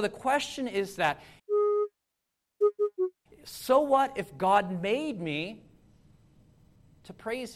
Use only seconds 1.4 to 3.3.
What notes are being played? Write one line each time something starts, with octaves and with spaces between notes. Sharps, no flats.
G#4
G#4
G#4
F#4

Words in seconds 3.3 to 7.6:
so what if God made me to praise